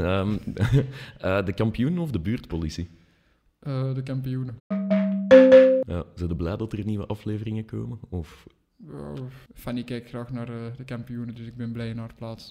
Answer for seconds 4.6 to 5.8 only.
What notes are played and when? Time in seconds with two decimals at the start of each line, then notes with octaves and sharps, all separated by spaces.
4.71 G3
4.91 G3
5.12 G3
5.31 C4 C5
5.52 C4 C5